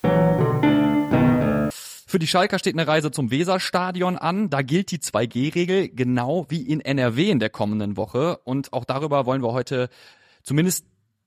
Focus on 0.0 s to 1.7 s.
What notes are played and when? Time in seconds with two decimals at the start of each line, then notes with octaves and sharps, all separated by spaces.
0.04 A#1 E3 F#3
0.38 B2 D3
0.63 D2 D4
1.11 F#1 B1 B2 D#3
1.41 D2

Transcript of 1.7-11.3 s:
Für die Schalker steht eine Reise zum Weserstadion an. Da gilt die 2G-Regel genau wie in NRW in der kommenden Woche. Und auch darüber wollen wir heute zumindest